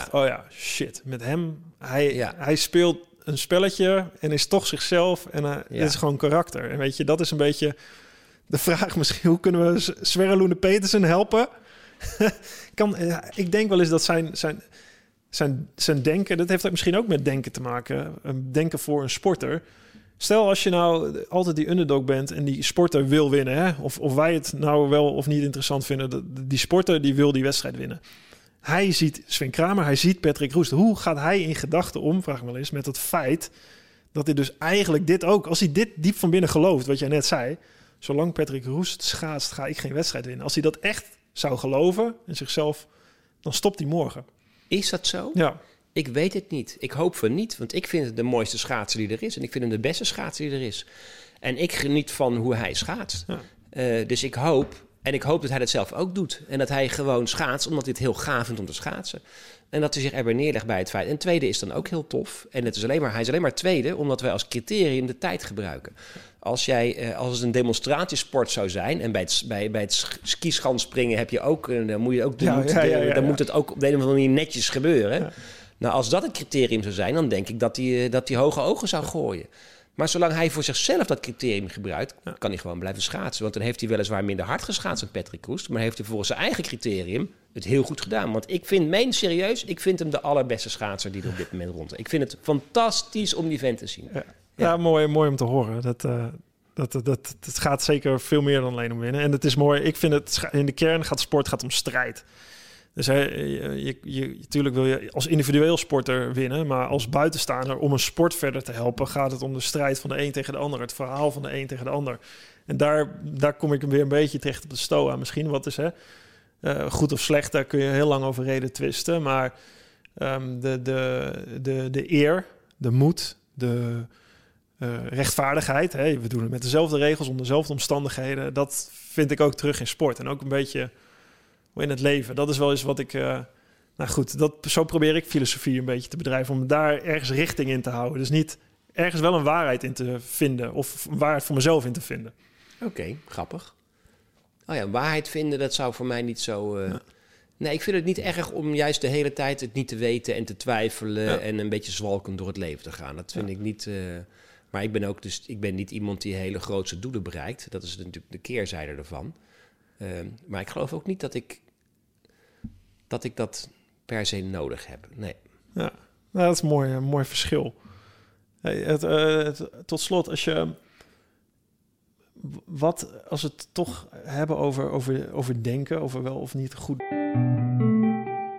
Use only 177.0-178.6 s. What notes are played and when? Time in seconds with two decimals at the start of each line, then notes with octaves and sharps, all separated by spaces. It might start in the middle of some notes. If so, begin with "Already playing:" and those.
Already playing: G4
177.11 D4
177.34 B2
177.58 B2
177.80 A3
178.03 G4
178.27 G4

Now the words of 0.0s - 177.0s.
dacht, oh ja, shit, met hem... Hij, Ja. hij speelt een spelletje en is toch zichzelf. En Ja. dit is gewoon karakter. En weet je, dat is een beetje de vraag misschien. Hoe kunnen we Sverre Petersen helpen? kan, eh, ik denk wel eens dat zijn, zijn, zijn, zijn denken... Dat heeft misschien ook met denken te maken. Denken voor een sporter. Stel als je nou altijd die underdog bent en die sporter wil winnen. Hè? Of, of wij het nou wel of niet interessant vinden. de- Die sporter die wil die wedstrijd winnen. Hij ziet Sven Kramer, hij ziet Patrick Roest. Hoe gaat hij in gedachten om, vraag ik me wel eens, met het feit dat hij dus eigenlijk dit ook, als hij dit diep van binnen gelooft, wat jij net zei, zolang Patrick Roest schaatst, ga ik geen wedstrijd winnen. Als hij dat echt zou geloven en zichzelf, dan stopt hij morgen. Is dat zo? Ja, Ik weet het niet. Ik hoop van niet, want ik vind het de mooiste schaatser die er is. En ik vind hem de beste schaatser die er is. En ik geniet van hoe hij schaatst. Ja. Eh, dus ik hoop, en ik hoop dat hij dat zelf ook doet. En dat hij gewoon schaatst, omdat hij het heel gaaf vindt om te schaatsen. En dat hij zich erbij neerlegt bij het feit. En tweede is dan ook heel tof. En het is alleen maar, hij is alleen maar tweede, omdat wij als criterium de tijd gebruiken. Als, jij, eh, als het een demonstratiesport zou zijn, en bij het, bij, bij het sk- skischanspringen heb je ook, dan moet je ook, dan, Ja, moet, ja, ja, dan moet het ook op de een of andere manier netjes gebeuren. Nou, als dat het criterium zou zijn, dan denk ik dat hij, eh, dat hij hoge ogen zou gooien. Maar zolang hij voor zichzelf dat criterium gebruikt, kan hij gewoon blijven schaatsen. Want dan heeft hij weliswaar minder hard geschaatst dan Patrick Roest. Maar heeft hij volgens zijn eigen criterium het heel goed gedaan. Want ik vind, meen serieus, ik vind hem de allerbeste schaatser die er op dit moment rond. Ik vind het fantastisch om die vent te zien. ja. ja mooi, mooi om te horen. Dat, eh, dat, dat, dat, het gaat zeker veel meer dan alleen om winnen. En het is mooi, ik vind het, in de kern gaat sport gaat om strijd. Dus hè, je, je, natuurlijk wil je als individueel sporter winnen, maar als buitenstaander om een sport verder te helpen, gaat het om de strijd van de een tegen de ander, het verhaal van de een tegen de ander. En daar, daar kom ik weer een beetje terecht op de stoa. Misschien wat is hè, eh, goed of slecht, daar kun je heel lang over reden twisten. Maar ehm, de, de, de, de eer, de moed, de eh, rechtvaardigheid, hè, we doen het met dezelfde regels, onder dezelfde omstandigheden, dat vind ik ook terug in sport. En ook een beetje in het leven. Dat is wel eens wat ik. eh, nou goed, dat, zo probeer ik filosofie een beetje te bedrijven. Om daar ergens richting in te houden. Dus niet ergens wel een waarheid in te vinden. Of een waarheid voor mezelf in te vinden. Oké, grappig. Oh ja, waarheid vinden, dat zou voor mij niet zo... eh, Nee, ik vind het niet erg om juist de hele tijd het niet te weten en te twijfelen... Ja. en een beetje zwalkend door het leven te gaan. Dat vind ik niet... eh, Maar ik ben ook dus... Ik ben niet iemand die hele grootse doelen bereikt. Dat is natuurlijk de keerzijde ervan. Ehm, maar ik geloof ook niet dat ik... dat ik dat per se nodig heb. Nee. Ja, nou, dat is een mooi, een mooi verschil. Hey, het, eh, het- tot slot, als je... Wat, als we het toch hebben over, over, over denken, over wel of niet goed